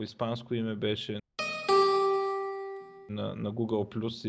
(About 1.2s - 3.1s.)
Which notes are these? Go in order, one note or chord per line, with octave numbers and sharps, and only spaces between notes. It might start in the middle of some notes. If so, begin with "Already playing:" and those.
D#5
G4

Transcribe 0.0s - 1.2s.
испанско име беше